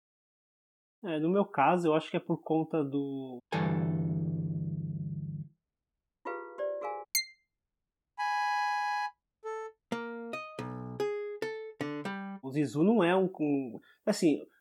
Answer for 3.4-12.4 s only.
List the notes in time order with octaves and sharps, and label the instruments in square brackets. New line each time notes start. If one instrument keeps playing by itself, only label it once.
[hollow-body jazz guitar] D2 G2 E3 G3 A4 G#5
[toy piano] E4 F4 G4 G#4 B4 F5
G4 C5 D5
F#4 G#4 A#4 F5 G#5
[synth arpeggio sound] C7
[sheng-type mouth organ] G#5 B5
A4
[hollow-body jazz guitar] A#3
D#5
B1
G#4
A4
D3
G3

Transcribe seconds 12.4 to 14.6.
O Zizu não é um. um assim,